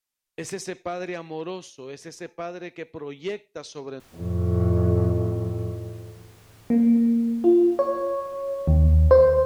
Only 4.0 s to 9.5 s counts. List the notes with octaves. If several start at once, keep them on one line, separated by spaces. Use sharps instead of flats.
F2 A2
A#3
F4
C#5
D#2
C5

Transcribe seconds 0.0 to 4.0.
es ese Padre amoroso, es ese Padre que proyecta sobre